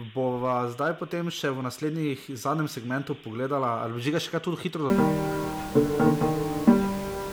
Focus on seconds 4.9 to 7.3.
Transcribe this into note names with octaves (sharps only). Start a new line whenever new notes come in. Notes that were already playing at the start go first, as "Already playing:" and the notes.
Already playing: G3
D#3
D3
D#3
D3
D#3
G3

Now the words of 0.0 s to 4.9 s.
bo zdaj potem še v naslednjih zadnjem segmentu pogledala, ali bi ga še kaj tu hitro